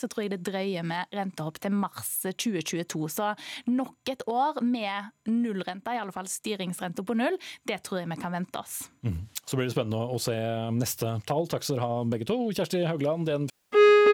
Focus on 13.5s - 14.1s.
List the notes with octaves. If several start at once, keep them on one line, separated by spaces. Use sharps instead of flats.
G#4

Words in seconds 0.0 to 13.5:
så tror jeg det drøyer med rentehopp til mars 2022. Så nok et år med nullrente, i alle fall styringsrente på null, det tror jeg vi kan vente oss. Mm. Så blir det spennende å se neste tall. Takk skal dere ha begge to. Kjersti Haugland den